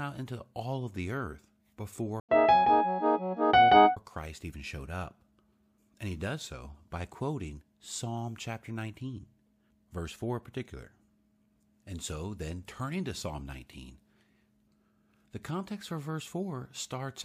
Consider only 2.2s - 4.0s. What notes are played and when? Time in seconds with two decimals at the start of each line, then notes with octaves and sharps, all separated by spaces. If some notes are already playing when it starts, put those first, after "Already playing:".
2.31 A#3 D#4 G#4 E5
2.49 F#3 G#5
2.66 A#3 D#4 G#4 G#5
2.84 F#3
3.01 A#3 D#4 G#4
3.19 F#3
3.37 A#3 D#4 G#4
3.53 A#2 F#5
3.71 G#3 D#4 G#4 F#5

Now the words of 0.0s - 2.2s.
out into all of the earth before